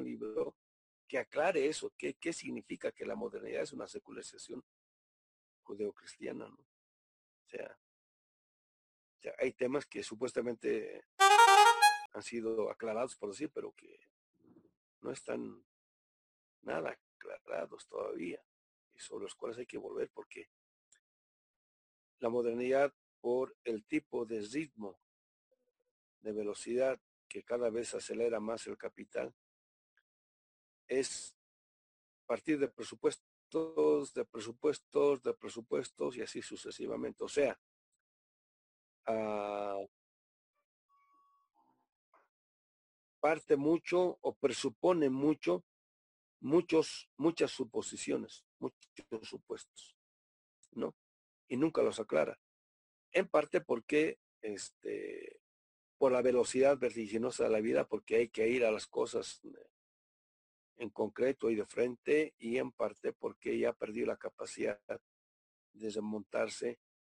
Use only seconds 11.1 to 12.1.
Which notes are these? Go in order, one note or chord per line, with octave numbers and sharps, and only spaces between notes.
G4
G#4
A#4
G4
G#4
A#4
G#5